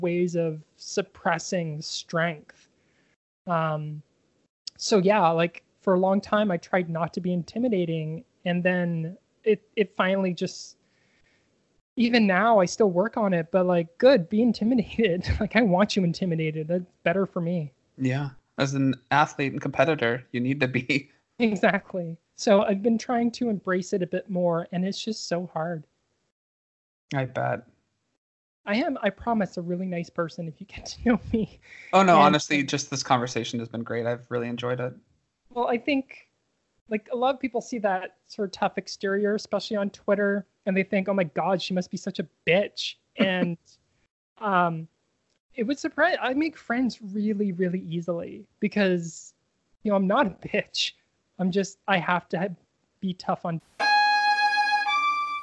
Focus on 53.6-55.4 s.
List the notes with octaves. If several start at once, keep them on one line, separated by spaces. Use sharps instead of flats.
G#5
D6